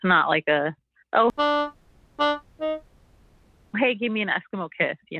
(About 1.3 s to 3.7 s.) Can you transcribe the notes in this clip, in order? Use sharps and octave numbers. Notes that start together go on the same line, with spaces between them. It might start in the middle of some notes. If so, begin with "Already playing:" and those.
D4
D4
D#4